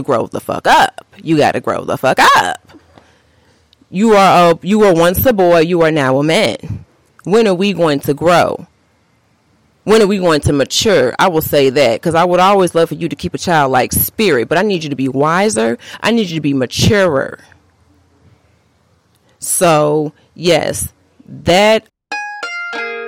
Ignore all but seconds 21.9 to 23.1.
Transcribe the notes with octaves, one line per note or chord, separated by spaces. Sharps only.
G#5
F5
A#3 D#4
G#4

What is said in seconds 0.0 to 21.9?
grow the fuck up. You got to grow the fuck up. You are a you were once a boy. You are now a man. When are we going to grow? When are we going to mature? I will say that because I would always love for you to keep a childlike spirit, but I need you to be wiser. I need you to be maturer. So yes, that